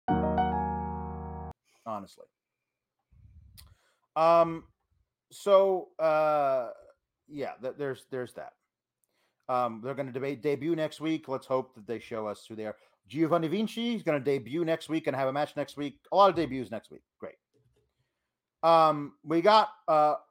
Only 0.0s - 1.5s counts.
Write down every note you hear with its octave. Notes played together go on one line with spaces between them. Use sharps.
D#2 D#3 F#3 A#3 F#5
D#5
F#5
G#5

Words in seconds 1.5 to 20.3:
honestly. Um, so uh yeah, th- there's there's that. Um, they're gonna debate debut next week. Let's hope that they show us who they are. Giovanni Vinci is gonna debut next week and have a match next week. A lot of debuts next week. Great. Um, we got uh